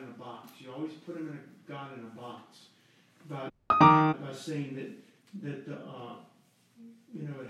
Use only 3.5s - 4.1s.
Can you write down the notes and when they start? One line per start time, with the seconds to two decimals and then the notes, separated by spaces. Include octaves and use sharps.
3.70 D#6
3.80 D#3 A#5 D6